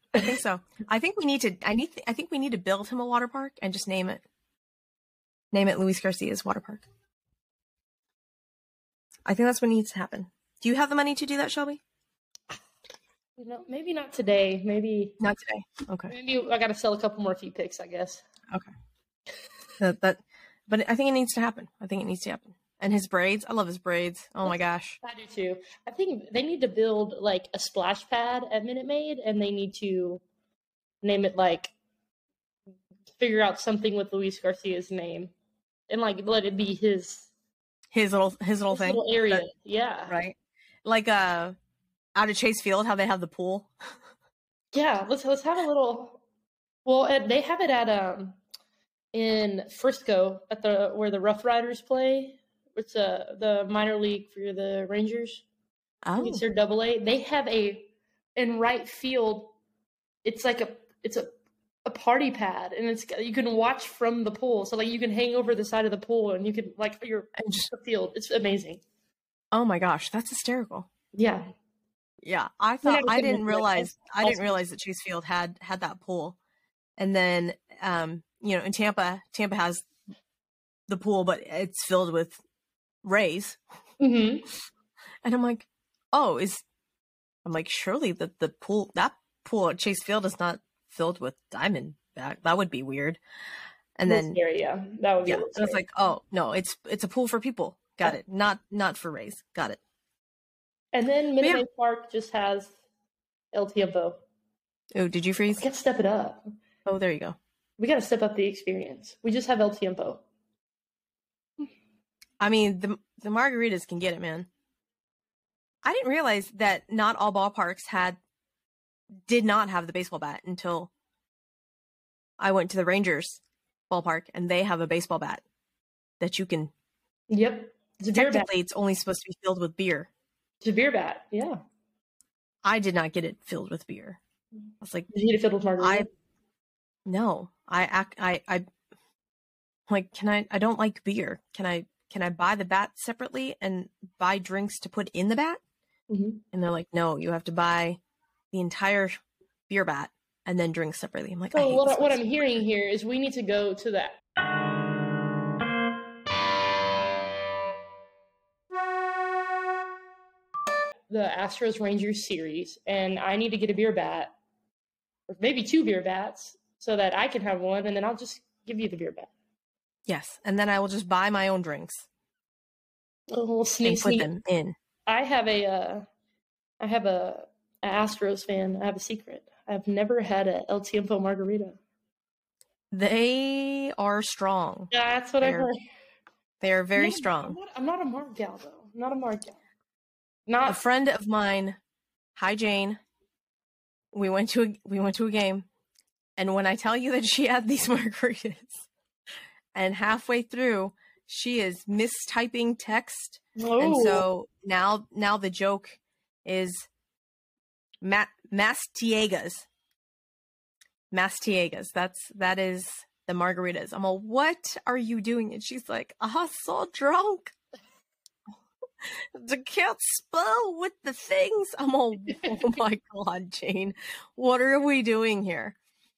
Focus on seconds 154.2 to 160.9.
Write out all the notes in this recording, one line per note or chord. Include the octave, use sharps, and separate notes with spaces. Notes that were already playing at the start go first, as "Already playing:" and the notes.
D3 D#3 G#3 F#4 F#5
A#3 C5
B4 D5
F#4
D6
D5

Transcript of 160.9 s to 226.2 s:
the Astros Rangers series, and I need to get a beer bat, or maybe two beer bats, so that I can have one, and then I'll just give you the beer bat. yes, and then I will just buy my own drinks A little and sneak, put sneak. them in. I have a, uh, I have a, a Astros fan. I have a secret. I've never had a El Tiempo margarita. They are strong. Yeah, that's what I They're heard. They are very I'm strong. not, I'm not a Mark gal though. I'm not a Mark gal. A friend of mine, hi Jane. We went to a, we went to a game, and when I tell you that she had these margaritas, and halfway through she is mistyping text oh, And so now now the joke is Ma- Mastiegas. Mastiegas. That's that is the margaritas. I'm all, what are you doing? And she's like, ah, I'm so drunk. the can't spell with the things. I'm all, oh my god, Jane, what are we doing here?